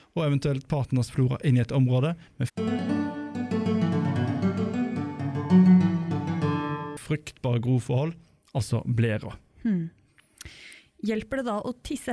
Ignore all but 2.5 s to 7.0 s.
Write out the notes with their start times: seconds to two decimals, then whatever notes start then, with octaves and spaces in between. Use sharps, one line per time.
2.57 A3
2.67 B3
2.79 C#4
2.89 D4
3.35 B3
3.51 A3
3.66 A3
3.81 E3
3.92 D3
4.05 C#3
4.16 B2
4.27 C#3
4.42 G3
4.57 A3
4.73 B3
4.96 D3
5.19 C#3
5.35 D3
5.50 F#3
5.66 F#3
5.81 E3
6.11 D3
6.27 E3
6.42 D3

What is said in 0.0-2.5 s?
og eventuelt partnersflora inn i et område med